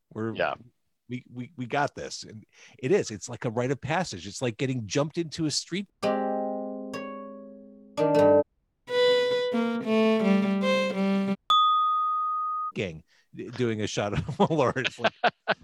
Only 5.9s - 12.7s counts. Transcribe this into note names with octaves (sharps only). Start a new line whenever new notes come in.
G#3 C4 G4
C#5
D#3 D4
G2 A3
B4
A#3
A3
G3
C5
G3
D#6